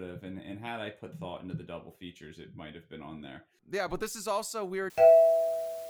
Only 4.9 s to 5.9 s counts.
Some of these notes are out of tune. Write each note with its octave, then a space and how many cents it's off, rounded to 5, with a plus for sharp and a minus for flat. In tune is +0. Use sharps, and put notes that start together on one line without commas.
B4 +0 E5 +0 G5 -10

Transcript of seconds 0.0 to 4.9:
have. And, and had I put thought into the double features, it might have been on there. Yeah, but this is also we were